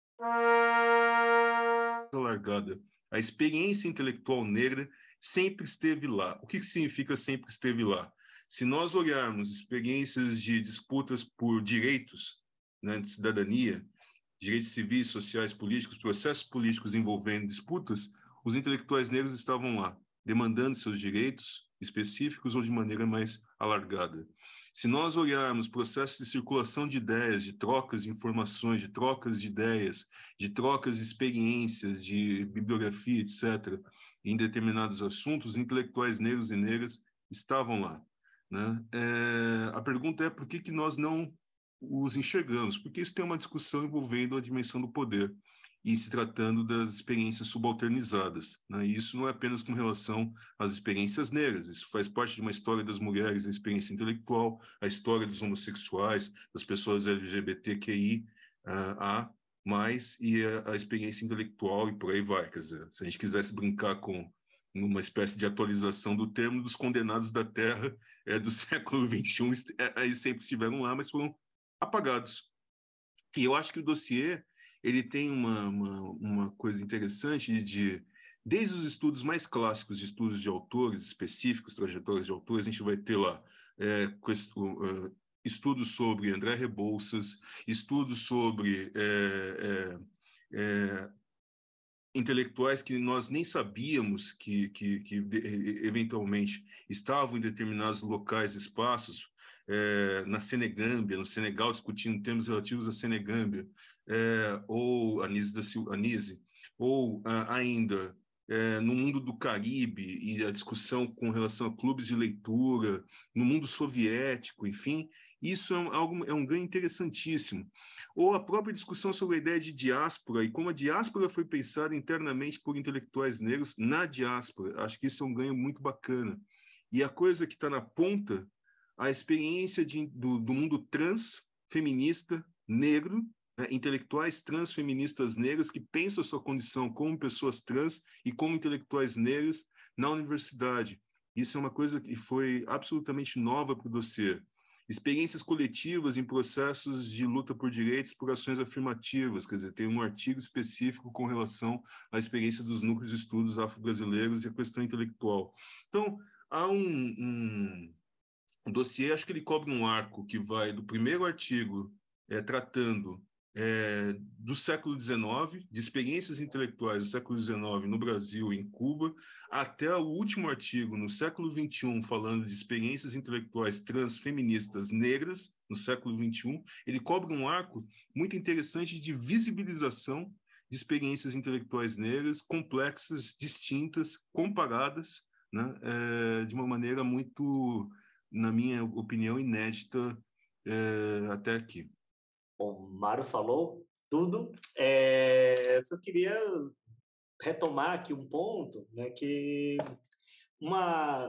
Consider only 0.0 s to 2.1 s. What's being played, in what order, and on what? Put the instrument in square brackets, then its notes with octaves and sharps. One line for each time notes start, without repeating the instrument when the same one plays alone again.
[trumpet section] A#3 A#4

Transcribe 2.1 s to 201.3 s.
alargada, a experiência intelectual negra sempre esteve lá. O que significa sempre esteve lá? Se nós olharmos experiências de disputas por direitos, né, de cidadania, direitos civis, sociais, políticos, processos políticos envolvendo disputas, os intelectuais negros estavam lá, demandando seus direitos específicos ou de maneira mais alargada. Se nós olharmos processos de circulação de ideias, de trocas de informações, de trocas de ideias, de trocas de experiências, de bibliografia, etc., em determinados assuntos, os intelectuais negros e negras estavam lá. Né? É, a pergunta é por que, que nós não os enxergamos? Porque isso tem uma discussão envolvendo a dimensão do poder e se tratando das experiências subalternizadas. Né? E isso não é apenas com relação às experiências negras, isso faz parte de uma história das mulheres, a experiência intelectual, a história dos homossexuais, das pessoas LGBTQI, uh, a mais e a, a, experiência intelectual e por aí vai. Quer dizer, se a gente quisesse brincar com uma espécie de atualização do termo dos condenados da Terra é, do século XXI, é, sempre estiveram lá, mas foram apagados. E eu acho que o dossiê ele tem uma, uma, uma coisa interessante de, desde os estudos mais clássicos de estudos de autores específicos, trajetórias de autores, a gente vai ter lá é, é estudos sobre André Rebouças, estudos sobre é, é, é, intelectuais que nós nem sabíamos que, que, que, eventualmente estavam em determinados locais, espaços, é, na Senegâmbia, no Senegal, discutindo temas relativos à Senegâmbia, é, ou Anise, da Anise ou ah, ainda é, no mundo do Caribe e a discussão com relação a clubes de leitura, no mundo soviético, enfim, isso é um, algo, é um ganho interessantíssimo. Ou a própria discussão sobre a ideia de diáspora e como a diáspora foi pensada internamente por intelectuais negros na diáspora. Acho que isso é um ganho muito bacana. E a coisa que está na ponta, a experiência de, do, do mundo trans, feminista, negro, né, intelectuais trans feministas negras que pensam sua condição como pessoas trans e como intelectuais negros na universidade. Isso é uma coisa que foi absolutamente nova para o dossiê. Experiências coletivas em processos de luta por direitos por ações afirmativas, quer dizer, tem um artigo específico com relação à experiência dos núcleos de estudos afro-brasileiros e a questão intelectual. Então, há um, um, um dossiê, acho que ele cobre um arco que vai do primeiro artigo é, tratando é, do século XIX, de experiências intelectuais do século XIX no Brasil e em Cuba, até o último artigo no século XXI, falando de experiências intelectuais transfeministas negras no século XXI, ele cobre um arco muito interessante de visibilização de experiências intelectuais negras complexas, distintas, comparadas, né, é, de uma maneira muito, na minha opinião, inédita é, até aqui. Bom, Mário falou tudo. É, só queria retomar aqui um ponto, né, que uma,